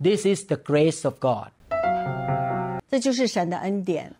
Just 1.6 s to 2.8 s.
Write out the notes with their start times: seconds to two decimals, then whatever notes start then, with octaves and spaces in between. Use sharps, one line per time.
1.71 E5
1.83 F#3 F5
2.06 C3
2.28 C3
2.50 F#3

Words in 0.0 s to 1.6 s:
This is the grace of God.